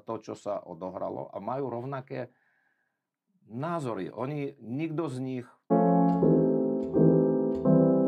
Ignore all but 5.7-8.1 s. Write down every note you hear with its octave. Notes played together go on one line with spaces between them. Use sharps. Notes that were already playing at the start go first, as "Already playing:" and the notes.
Already playing: F3 A3 C#4
E3 A3 C4 D#4 G4
E3 A3 C4 D#4 G4
E3 G3 C4 E4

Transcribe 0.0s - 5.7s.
to, čo sa odohralo a majú rovnaké názory. Oni, nikto z nich v